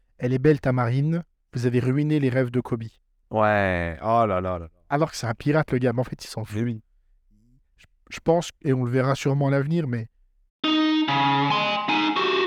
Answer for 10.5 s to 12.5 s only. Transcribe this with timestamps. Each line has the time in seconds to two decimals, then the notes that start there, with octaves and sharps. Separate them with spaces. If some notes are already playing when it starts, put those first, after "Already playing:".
10.64 D#4
11.08 C#3
11.50 G#5 C6
11.89 D#4 G#5
12.16 F#4 G4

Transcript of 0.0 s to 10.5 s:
Elle est belle, ta marine. Vous avez ruiné les rêves de Kobe. Ouais. Oh là là là. là. Alors que c'est un pirate, le gars. Mais en fait, il s'en fout. Oui. je pense, et on le verra sûrement à l'avenir, mais